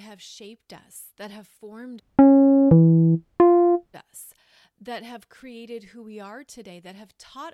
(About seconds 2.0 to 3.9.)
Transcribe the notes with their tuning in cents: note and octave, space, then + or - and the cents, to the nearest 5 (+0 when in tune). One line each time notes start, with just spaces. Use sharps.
C#4 -20
E3 -5
F4 -5